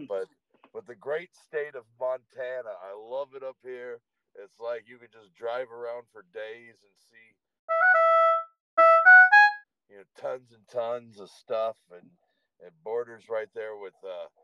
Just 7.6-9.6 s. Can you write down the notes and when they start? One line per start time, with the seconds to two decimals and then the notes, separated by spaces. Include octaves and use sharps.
7.70 E5
7.82 F#5
7.94 E5
8.78 E5
9.05 F#5
9.32 G#5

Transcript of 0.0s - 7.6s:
But but the great state of Montana, I love it up here. It's like you could just drive around for days and see,